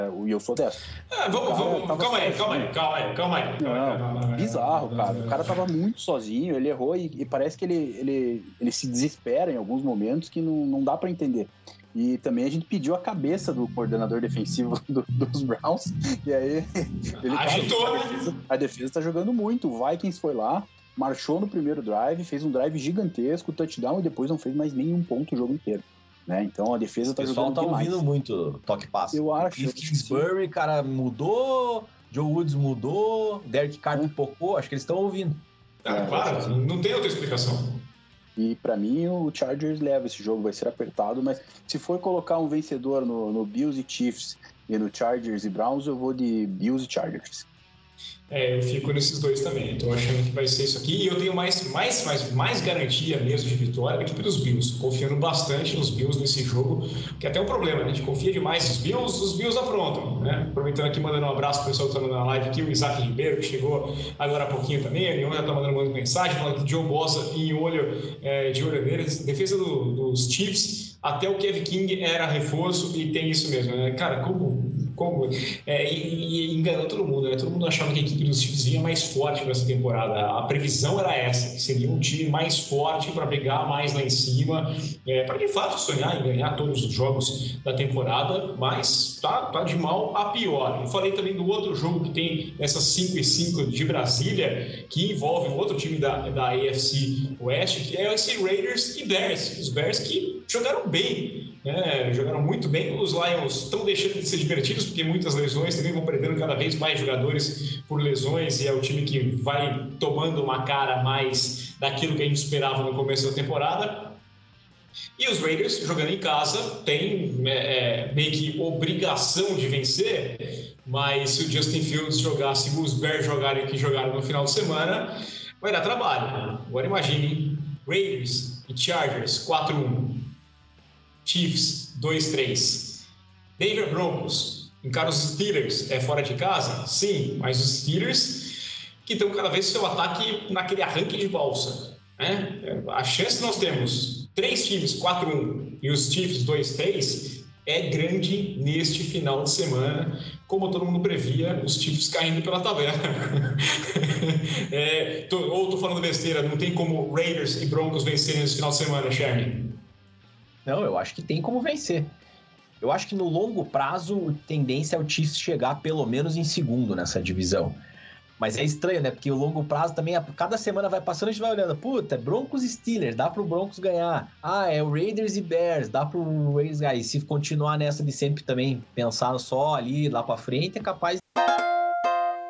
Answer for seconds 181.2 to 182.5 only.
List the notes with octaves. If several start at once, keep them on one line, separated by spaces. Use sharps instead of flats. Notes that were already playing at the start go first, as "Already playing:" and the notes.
F4 C5 D#5 G5 A#5
F5 G#5
F5
F4 C5 D#5